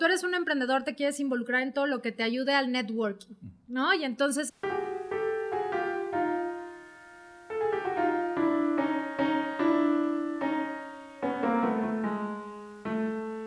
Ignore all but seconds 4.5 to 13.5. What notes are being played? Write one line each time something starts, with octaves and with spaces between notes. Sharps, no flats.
G4
F#4 G#4
G4 A4
F#4 G#4
F4 G4
D#4 F4
A4
G#4
G4
F#4
D#4 F4
D4 E4
C#4 D#4
C#4 D#4
D4 E4
C#4 D#4
B3 C#4
A#3 C4
A3 B3
A3
G#3
A3